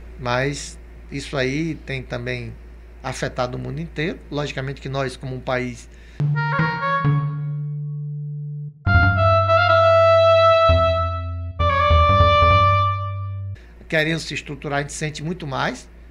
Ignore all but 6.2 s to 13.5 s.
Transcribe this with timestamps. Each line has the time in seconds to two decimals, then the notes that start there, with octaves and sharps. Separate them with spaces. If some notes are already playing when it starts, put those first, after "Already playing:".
Already playing: D3
6.36 A#4
6.52 C#5
6.59 E3 A#4
6.81 C#5
7.04 D3
8.86 G2 F5
8.94 F2
9.03 G2
9.17 E5
9.48 E5
9.58 F5
9.69 E5
10.69 F2
11.60 F2 D5
11.70 C#5
11.80 D5
11.90 E2
12.09 G2
12.20 F2
12.42 F2
12.50 G2